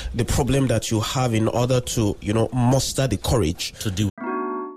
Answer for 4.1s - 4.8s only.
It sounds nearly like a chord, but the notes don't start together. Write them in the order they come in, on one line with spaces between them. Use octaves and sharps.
A3 B3 D#4 F#4 D4